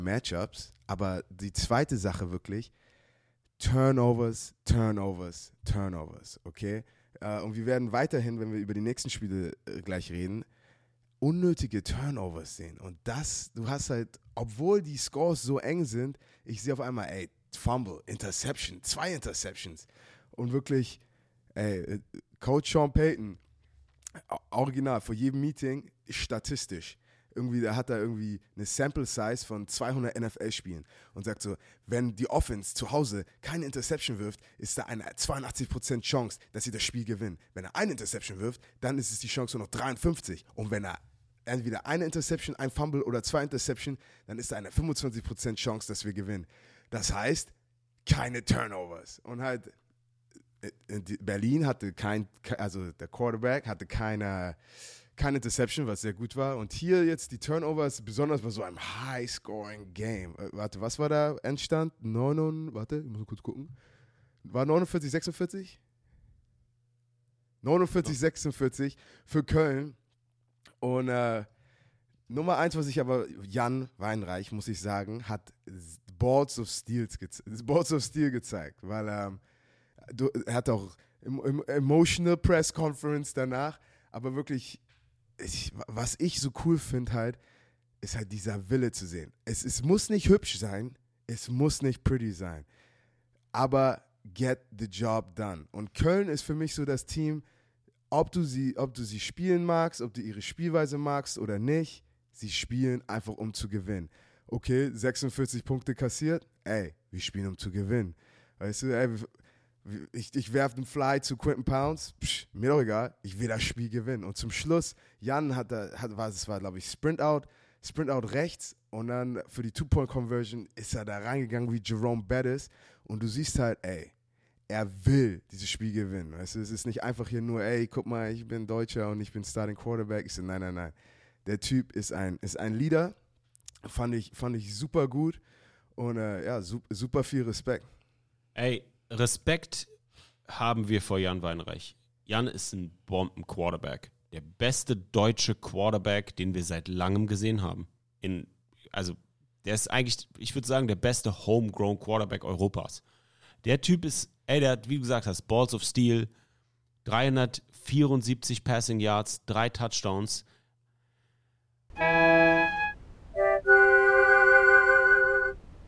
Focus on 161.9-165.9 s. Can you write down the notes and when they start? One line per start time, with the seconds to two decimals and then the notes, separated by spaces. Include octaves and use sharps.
162.01 E3 E4 G#5
163.35 G4 D5 E5
163.66 G4 C5 F#6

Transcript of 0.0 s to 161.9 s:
Matchups. Aber die zweite Sache wirklich, Turnovers, Turnovers, Turnovers, okay? Äh, und wir werden weiterhin, wenn wir über die nächsten Spiele äh, gleich reden, unnötige Turnovers sehen. Und das, du hast halt, obwohl die Scores so eng sind, ich sehe auf einmal, ey, Fumble, Interception, zwei Interceptions. Und wirklich, ey, äh, Coach Sean Payton, original, vor jedem Meeting, statistisch. Irgendwie, da hat er irgendwie eine Sample Size von 200 NFL-Spielen und sagt so, wenn die Offense zu Hause keine Interception wirft, ist da eine 82% Chance, dass sie das Spiel gewinnen. Wenn er eine Interception wirft, dann ist es die Chance nur noch 53. Und wenn er entweder eine Interception, ein Fumble oder zwei Interception, dann ist da eine 25% Chance, dass wir gewinnen. Das heißt, keine Turnovers. Und halt, äh, die- Berlin hatte kein, ke- also der Quarterback hatte keine, keine Interception, was sehr gut war. Und hier jetzt die Turnovers, besonders bei so einem High-Scoring-Game. Äh, warte, was war da Endstand? 9, warte, ich muss kurz gucken. War 49, 46? 49, 46 für Köln. Und äh, Nummer eins, was ich aber, Jan Weinreich, muss ich sagen, hat Boards of Steel, Boards of Steel gezeigt, weil ähm, du, er hat auch Emotional Press Conference danach, aber wirklich, ich, was ich so cool finde halt, ist halt dieser Wille zu sehen. Es, es muss nicht hübsch sein, es muss nicht pretty sein, aber get the job done. Und Köln ist für mich so das Team, ob du sie, ob du sie spielen magst, ob du ihre Spielweise magst oder nicht, sie spielen einfach um zu gewinnen. Okay, 46 Punkte kassiert, ey, wir spielen um zu gewinnen. Weißt du, ey, Ich, ich werfe den Fly zu Quentin Pounds, psch, mir doch egal, ich will das Spiel gewinnen. Und zum Schluss, Jan hat da, hat, war, es war, glaube ich, Sprint Out, Sprint Out rechts und dann für die Two-Point-Conversion ist er da reingegangen wie Jerome Bettis und du siehst halt, ey, er will dieses Spiel gewinnen. Weißt du, es ist nicht einfach hier nur, ey, guck mal, ich bin Deutscher und ich bin Starting Quarterback. Ich so, nein, nein, nein. Der Typ ist ein, ist ein Leader, fand ich, fand ich super gut und äh, ja, super, super viel Respekt. Ey, Respekt haben wir vor Jan Weinreich. Jan ist ein Bomben-Quarterback. Der beste deutsche Quarterback, den wir seit langem gesehen haben. In, also, der ist eigentlich, ich würde sagen, der beste Homegrown Quarterback Europas. Der Typ ist, ey, der hat, wie du gesagt hast, Balls of Steel, 374 Passing Yards, drei Touchdowns.